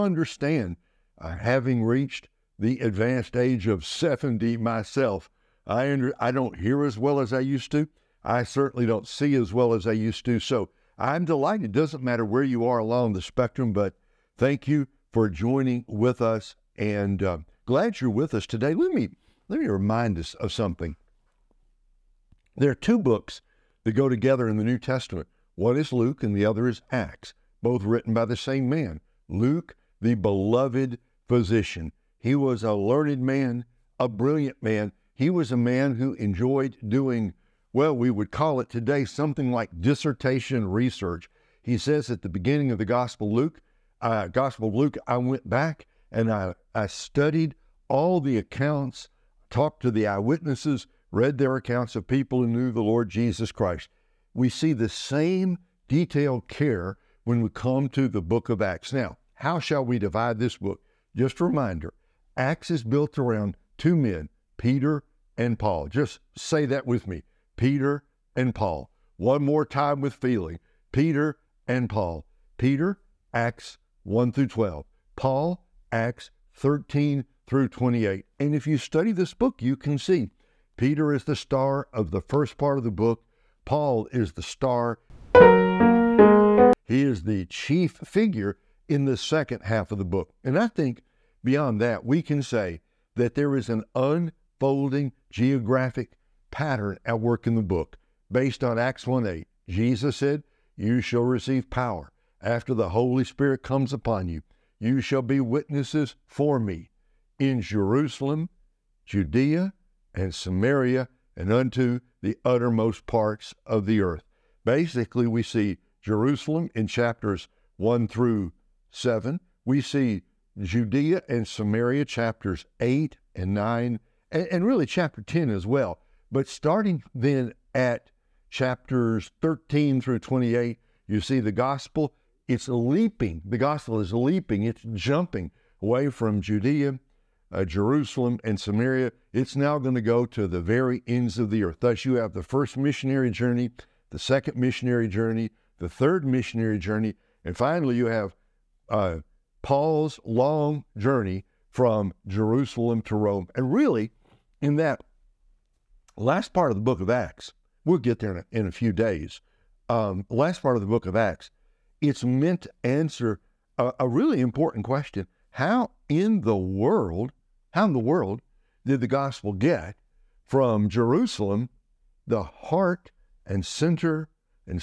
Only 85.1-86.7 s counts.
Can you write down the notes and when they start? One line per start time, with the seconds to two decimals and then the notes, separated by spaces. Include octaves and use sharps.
85.35 B4
85.40 F#3 A#4
85.80 A#3
86.19 G#3
86.58 B3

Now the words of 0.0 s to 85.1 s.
understand, uh, having reached the advanced age of 70 myself, I, under, I don't hear as well as I used to. I certainly don't see as well as I used to. So I'm delighted. It doesn't matter where you are along the spectrum, but thank you for joining with us. And uh, glad you're with us today. Let me let me remind us of something. There are two books that go together in the New Testament. One is Luke and the other is Acts, both written by the same man. Luke, the beloved physician. He was a learned man, a brilliant man. He was a man who enjoyed doing, well, we would call it today something like dissertation research. He says at the beginning of the Gospel Luke, uh, Gospel of Luke, I went back and I, I studied all the accounts, talked to the eyewitnesses, read their accounts of people who knew the Lord Jesus Christ. We see the same detailed care when we come to the book of Acts. Now, how shall we divide this book? Just a reminder Acts is built around two men, Peter and Paul. Just say that with me Peter and Paul. One more time with feeling Peter and Paul. Peter, Acts 1 through 12. Paul, Acts 13 through 28. And if you study this book, you can see Peter is the star of the first part of the book. Paul is the star.